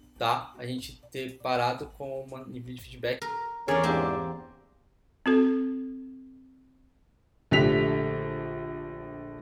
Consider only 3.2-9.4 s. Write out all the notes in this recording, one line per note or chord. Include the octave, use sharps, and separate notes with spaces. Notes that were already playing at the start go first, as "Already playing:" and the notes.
A#4
E2 C#4 D4 G#4 A#4 C#5 D5
E2 G#2 A#3 C4 G4
C4 F#4 A4
A#1 D3 A3 G4 B6 F7